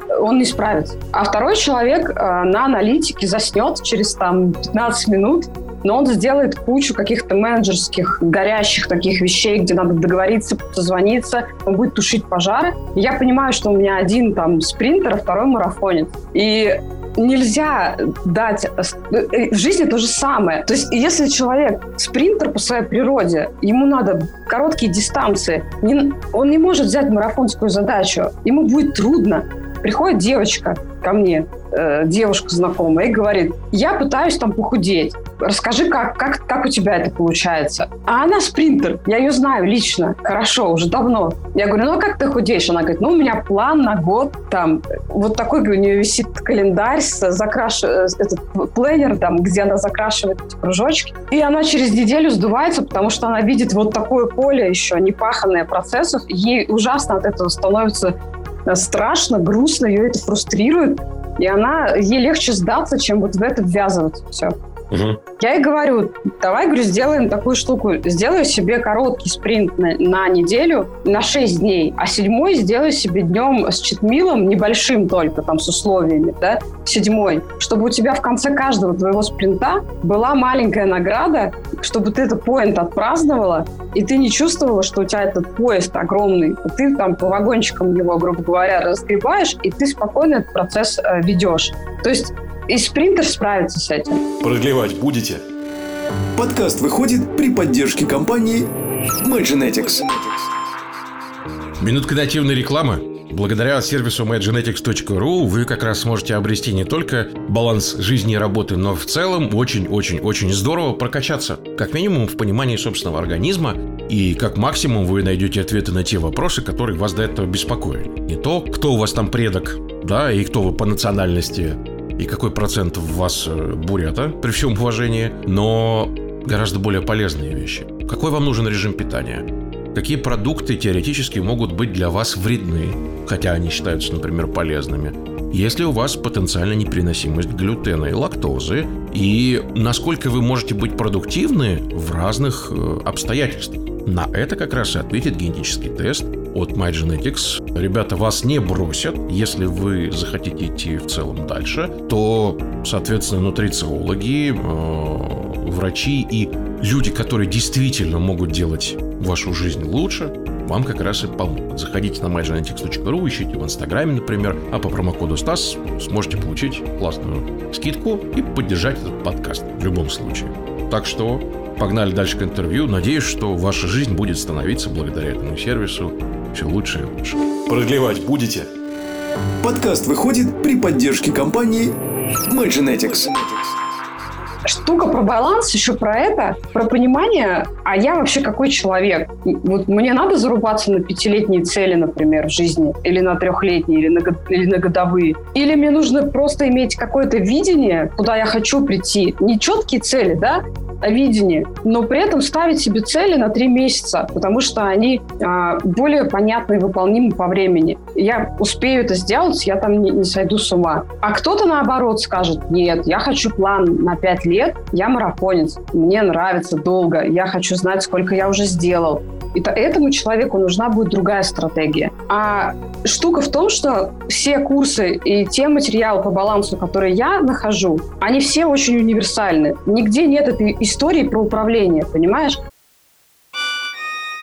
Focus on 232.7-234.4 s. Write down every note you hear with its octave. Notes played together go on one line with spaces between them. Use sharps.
D6 F#6
D#6 A#6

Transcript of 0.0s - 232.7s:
он не справится. А второй человек э, на аналитике заснет через там 15 минут, но он сделает кучу каких-то менеджерских, горящих таких вещей, где надо договориться, позвониться, он будет тушить пожары. я понимаю, что у меня один там спринтер, а второй марафонец. И нельзя дать... Э, в жизни то же самое. То есть если человек спринтер по своей природе, ему надо короткие дистанции, он не может взять марафонскую задачу, ему будет трудно. Приходит девочка ко мне, э, девушка знакомая, и говорит, я пытаюсь там похудеть. Расскажи, как, как, как у тебя это получается? А она спринтер, я ее знаю лично, хорошо, уже давно. Я говорю, ну а как ты худеешь? Она говорит, ну у меня план на год, там, вот такой у нее висит календарь, с закраш... Э, этот плеер, там, где она закрашивает эти кружочки. И она через неделю сдувается, потому что она видит вот такое поле еще, непаханное процессов, ей ужасно от этого становится страшно, грустно, ее это фрустрирует, и она, ей легче сдаться, чем вот в это ввязываться все. Я ей говорю, давай, говорю, сделаем такую штуку. Сделаю себе короткий спринт на, на неделю, на 6 дней, а седьмой сделаю себе днем с читмилом, небольшим только, там, с условиями, да, седьмой, чтобы у тебя в конце каждого твоего спринта была маленькая награда, чтобы ты этот поинт отпраздновала, и ты не чувствовала, что у тебя этот поезд огромный, ты там по вагончикам его, грубо говоря, разгребаешь, и ты спокойно этот процесс э, ведешь. То есть и спринтер справится с этим. Продлевать будете? Подкаст выходит при поддержке компании MyGenetics. Минутка нативной рекламы. Благодаря сервису mygenetics.ru вы как раз сможете обрести не только баланс жизни и работы, но в целом очень-очень-очень здорово прокачаться. Как минимум в понимании собственного организма и как максимум вы найдете ответы на те вопросы, которые вас до этого беспокоили. Не то, кто у вас там предок, да, и кто вы по национальности, и какой процент в вас э, бурята, при всем уважении, но гораздо более полезные вещи. Какой вам нужен режим питания? какие продукты теоретически могут быть для вас вредны, хотя они считаются, например, полезными. Если у вас потенциальная непереносимость глютена и лактозы, и насколько вы можете быть продуктивны в разных э, обстоятельствах. На это как раз и ответит генетический тест от MyGenetics. Ребята вас не бросят, если вы захотите идти в целом дальше, то, соответственно, нутрициологи, э, врачи и люди, которые действительно могут делать вашу жизнь лучше, вам как раз и помогут. Заходите на mygenetics.ru, ищите в Инстаграме, например, а по промокоду Стас сможете получить классную скидку и поддержать этот подкаст в любом случае. Так что погнали дальше к интервью. Надеюсь, что ваша жизнь будет становиться благодаря этому сервису все лучше и лучше. Продлевать будете? Подкаст выходит при поддержке компании MyGenetics штука про баланс, еще про это, про понимание, а я вообще какой человек? Вот мне надо зарубаться на пятилетние цели, например, в жизни, или на трехлетние, или на, или на годовые. Или мне нужно просто иметь какое-то видение, куда я хочу прийти. Не четкие цели, да, а видение, но при этом ставить себе цели на три месяца, потому что они а, более понятны и выполнимы по времени. Я успею это сделать, я там не, не сойду с ума. А кто-то наоборот скажет, нет, я хочу план на пять лет, я марафонец, мне нравится долго, я хочу знать, сколько я уже сделал. И этому человеку нужна будет другая стратегия. А штука в том, что все курсы и те материалы по балансу, которые я нахожу, они все очень универсальны. Нигде нет этой истории про управление, понимаешь?